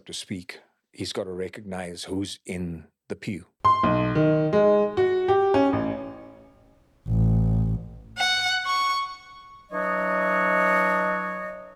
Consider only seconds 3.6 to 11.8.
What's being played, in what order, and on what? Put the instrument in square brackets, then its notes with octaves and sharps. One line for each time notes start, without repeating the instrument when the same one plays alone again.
[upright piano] C6
B1
D#3
G#3
F#4
G4
C#4
A1
[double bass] A1
[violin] F#5
C#6
[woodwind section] E3 F#3 D4 C#5 D#5